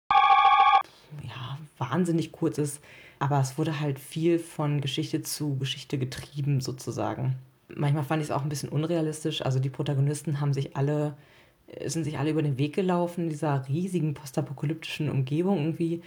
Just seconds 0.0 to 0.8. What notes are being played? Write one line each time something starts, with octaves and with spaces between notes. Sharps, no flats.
G5 G#5 C#6 D6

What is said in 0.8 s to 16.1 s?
ja, wahnsinnig kurz ist. Aber es wurde halt viel von Geschichte zu Geschichte getrieben, sozusagen. Manchmal fand ich es auch ein bisschen unrealistisch. Also die Protagonisten haben sich alle sind sich alle über den Weg gelaufen in dieser riesigen postapokalyptischen Umgebung irgendwie.